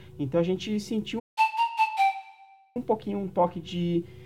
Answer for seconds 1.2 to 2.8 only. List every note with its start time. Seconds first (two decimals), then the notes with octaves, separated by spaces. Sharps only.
1.38 A5
1.58 A#5
1.78 A5
1.98 G5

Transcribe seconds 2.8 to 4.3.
um pouquinho um toque de,